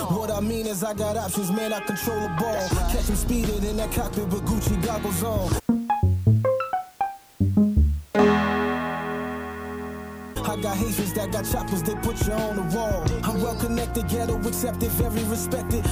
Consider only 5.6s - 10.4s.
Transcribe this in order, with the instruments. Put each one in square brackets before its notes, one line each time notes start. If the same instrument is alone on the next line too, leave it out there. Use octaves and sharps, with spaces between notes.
[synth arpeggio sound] A#3
G#5
F#2
A2
C5
E6
F#5
G5
G2
G#3
D2
[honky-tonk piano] E2 G#3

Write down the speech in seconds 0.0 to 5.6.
What I mean is, I got options, man, I control the ball. Catch him speeding in that cockpit with Gucci goggles on.